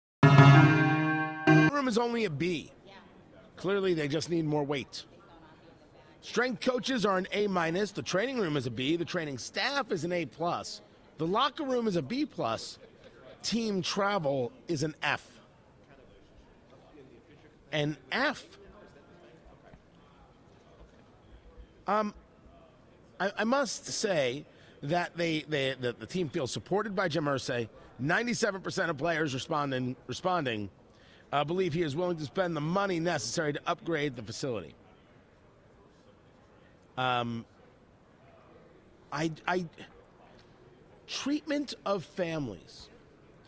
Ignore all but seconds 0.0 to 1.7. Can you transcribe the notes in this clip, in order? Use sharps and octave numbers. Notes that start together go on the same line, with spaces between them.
C#3
C#3
D#3
D#3